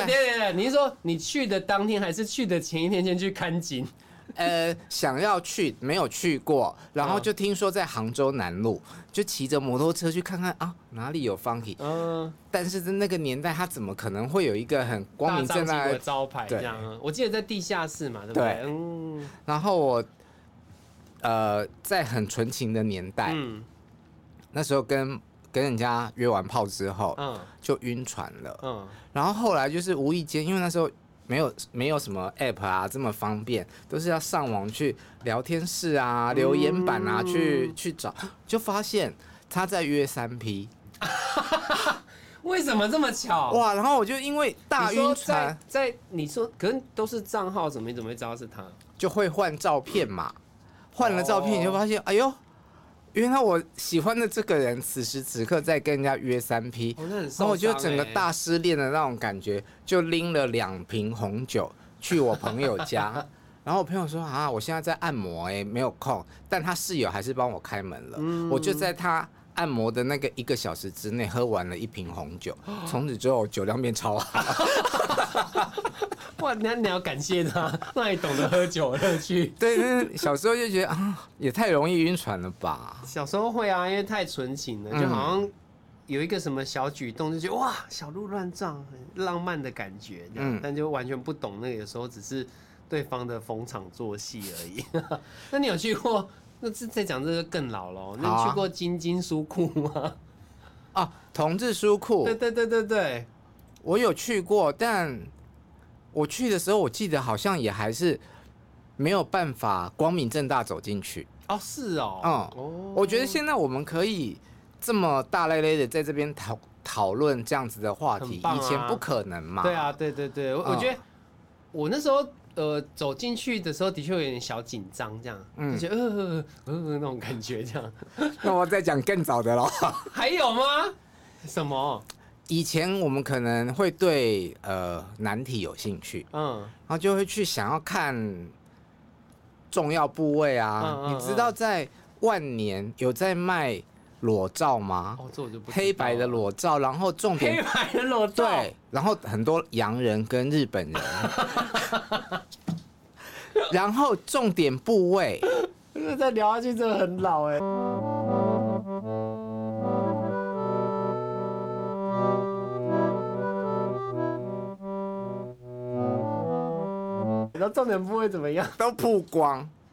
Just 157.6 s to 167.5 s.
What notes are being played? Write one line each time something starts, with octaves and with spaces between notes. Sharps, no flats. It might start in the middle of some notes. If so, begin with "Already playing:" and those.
Already playing: G3
B3
A2
D4
G3 B3
A3
B3
G3 A3
A3
G3
A2 A3
A2
G3 B3
E4
D4
G3 E4
B4
B2 A4
B2
G3
G3
B2 G4
B2
G3 E4
G4
A4
G3
B4
B4
B2 A4
G4
B2
E4
G3
G3
B2
B2
A2 B3
D4
E3
B3
G3
A2
A3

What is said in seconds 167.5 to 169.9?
然后重点部位怎么样？都曝光，